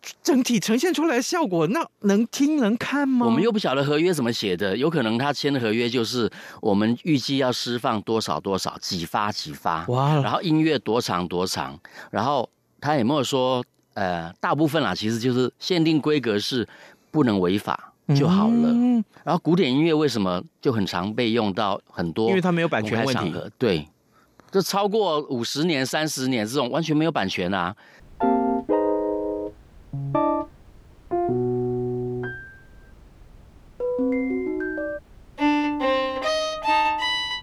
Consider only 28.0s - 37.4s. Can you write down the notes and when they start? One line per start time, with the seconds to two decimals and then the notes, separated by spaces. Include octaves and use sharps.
28.20 A#3 C4 G4 A#4 F5 A5
28.69 D#4 G#4 B4 C5 D#5 A#5
29.93 C#3
30.14 D4 E4 D5 D#5 A5 D6
31.11 F4
31.28 B2
32.23 G6
33.80 B4
33.99 C4
34.12 C7
34.30 F#4
34.46 D#4
34.60 G6
34.78 D5
35.38 D4
35.80 C4
36.23 D#5
36.63 D#4 A5
36.99 B5